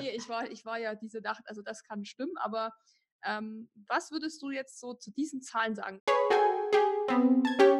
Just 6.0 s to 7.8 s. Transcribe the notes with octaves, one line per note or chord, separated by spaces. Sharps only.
G#4 B4 C#5 B5
F#4 G#4 A4 G5 G#5
G4 G#4
B3 C4
A5 G#6
C#4 G4 C#5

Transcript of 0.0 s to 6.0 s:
nee, ich war, ich war ja diese Nacht, also das kann stimmen, aber ähm, was würdest du jetzt so zu diesen Zahlen sagen?